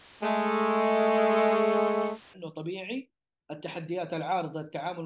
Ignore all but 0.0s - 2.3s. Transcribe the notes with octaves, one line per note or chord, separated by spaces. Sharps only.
G#3 A3